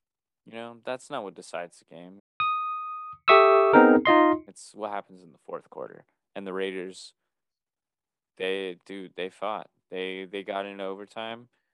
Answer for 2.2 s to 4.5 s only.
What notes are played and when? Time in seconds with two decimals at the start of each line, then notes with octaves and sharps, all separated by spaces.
2.40 D#6
3.28 G4 A4 E5 C#6 D#6 E6
3.73 B3 C4 D#4 G#4 A#4
4.05 D#4 F4 D#5 C6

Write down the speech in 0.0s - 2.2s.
You know, that's not what decides the game.